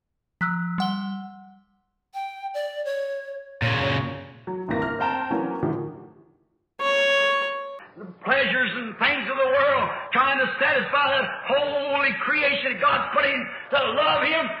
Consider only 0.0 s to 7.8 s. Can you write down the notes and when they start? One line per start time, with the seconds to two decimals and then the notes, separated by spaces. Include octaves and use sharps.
0.41 F3 E6 F#6 B6
0.78 G3 F#5 G7
2.14 G5
2.54 D5
2.85 C#5
3.62 A#2 C#3 C#5
4.47 F#3
4.68 G1 D#2 A2 C3 A#3 A#6
4.82 F6
4.99 C4 C5 G5 A5 A#5
5.30 E3 F#3 A#3 B3 C#4 F#4
5.63 A2 D3 D#3 F3 F#4 G4
6.81 C#5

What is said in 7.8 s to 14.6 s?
pleasures and things of the world, trying to satisfy that holy creation that God's put in to love Him.